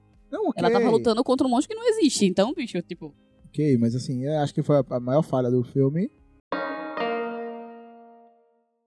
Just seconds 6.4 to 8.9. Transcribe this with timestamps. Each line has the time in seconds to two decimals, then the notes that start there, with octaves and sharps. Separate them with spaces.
6.52 C#4 D#4
6.97 A#3 D#5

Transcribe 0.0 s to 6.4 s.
Não, ok. Ela tava lutando contra um monstro que não existe. Então, bicho, tipo. Ok, mas assim, eu acho que foi a, maior falha do filme.